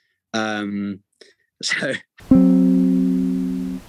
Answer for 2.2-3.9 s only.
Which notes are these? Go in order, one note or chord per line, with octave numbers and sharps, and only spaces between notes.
F#3 C4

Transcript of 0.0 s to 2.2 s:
Um, so